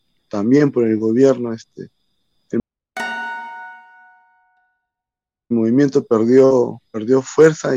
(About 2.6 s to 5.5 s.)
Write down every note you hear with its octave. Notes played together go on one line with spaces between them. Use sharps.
F#5 A#5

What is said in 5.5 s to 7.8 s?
movimiento perdió, perdió fuerza